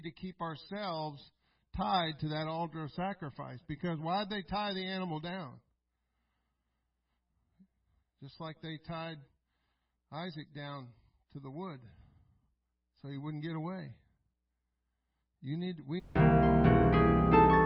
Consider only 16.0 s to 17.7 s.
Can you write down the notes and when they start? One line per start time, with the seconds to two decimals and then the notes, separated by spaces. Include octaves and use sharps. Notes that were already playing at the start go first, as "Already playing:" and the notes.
16.15 C2 D#3 A#3
16.43 C6
16.64 E1 A#3 F#4
16.92 G4 G#4
17.31 C4 D#4 A4 A5
17.49 C#6 A6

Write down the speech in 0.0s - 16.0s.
to keep ourselves tied to that altar of sacrifice because why'd they tie the animal down? Just like they tied Isaac down to the wood so he wouldn't get away. You need, we